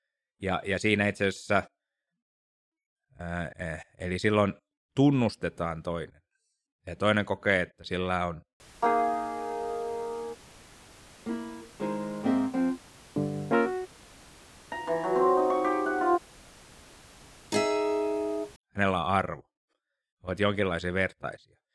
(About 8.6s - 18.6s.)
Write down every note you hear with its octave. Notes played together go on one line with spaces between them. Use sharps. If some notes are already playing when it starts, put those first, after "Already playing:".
A#3 D#4 G#4
A#3 E4
D#3 G#3 D#4 E4 C5
G#2 A#3 C4 G#4 D#5 E5
F3 C4
G2 D3
A#3 C#4 F4 A#4 E6 F6
F#4
A#5
E3
F#3
C4
D#4
C#6
G4
F#5
F4
D#4 G#4 E5